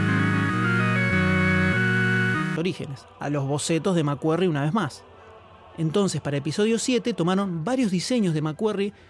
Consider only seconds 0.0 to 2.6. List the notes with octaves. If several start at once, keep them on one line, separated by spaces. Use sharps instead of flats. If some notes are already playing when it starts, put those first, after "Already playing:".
Already playing: G#2 D#3 F#3
C4
C#4
C#4
A#2 F#3 D#4
F4
D#5
C#5
F#2 D#3 F#3
A#2 F#3 F#4
D#3 F#3 D#4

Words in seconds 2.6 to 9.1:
orígenes, a los bocetos de McQuarrie una vez más. Entonces, para episodio 7 tomaron varios diseños de McQuarrie